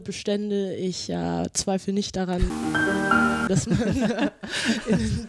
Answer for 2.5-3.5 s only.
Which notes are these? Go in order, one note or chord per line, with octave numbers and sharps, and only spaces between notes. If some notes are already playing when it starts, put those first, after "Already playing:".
Already playing: D#2
D#3
G6
G3
D#2 F6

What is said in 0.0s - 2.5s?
Bestände. Ich äh, zweifle nicht daran,